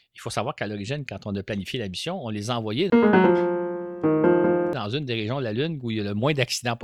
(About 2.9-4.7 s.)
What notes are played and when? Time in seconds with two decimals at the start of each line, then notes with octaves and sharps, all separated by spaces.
2.92 A#3
3.03 G#3
3.13 F#3
3.24 F3
4.03 D#3
4.24 F3
4.44 F3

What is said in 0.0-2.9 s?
Il faut savoir qu'à l'origine, quand on a planifié la mission, on les a envoyés